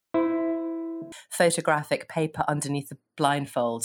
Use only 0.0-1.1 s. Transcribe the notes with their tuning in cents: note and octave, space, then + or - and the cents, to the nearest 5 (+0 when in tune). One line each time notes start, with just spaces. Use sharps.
E4 +0 C5 -25